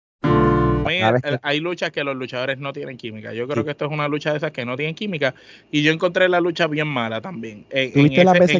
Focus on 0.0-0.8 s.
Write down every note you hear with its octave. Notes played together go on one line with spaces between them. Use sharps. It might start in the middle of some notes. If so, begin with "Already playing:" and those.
B1 D3 A3 D4 F4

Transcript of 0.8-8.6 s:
mí, hay luchas que los luchadores no tienen química. Yo creo que esto es una lucha de esas que no tienen química. Y yo encontré la lucha bien mala también. ¿Tuviste las veces